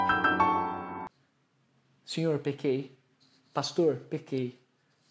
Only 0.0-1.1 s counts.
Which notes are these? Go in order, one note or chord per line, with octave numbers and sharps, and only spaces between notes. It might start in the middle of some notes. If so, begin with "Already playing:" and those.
Already playing: F#2 G5 B5
E6 G6
F#2 E6 G6
A5 C#6